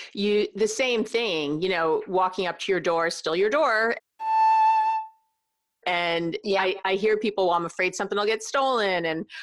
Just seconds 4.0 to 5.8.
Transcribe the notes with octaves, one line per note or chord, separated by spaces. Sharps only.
A5